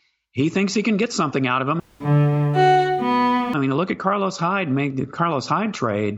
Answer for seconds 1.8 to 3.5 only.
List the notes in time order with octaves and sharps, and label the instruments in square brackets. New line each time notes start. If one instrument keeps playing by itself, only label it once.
[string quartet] D3
F#4
B3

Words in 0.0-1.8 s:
he thinks he can get something out of them.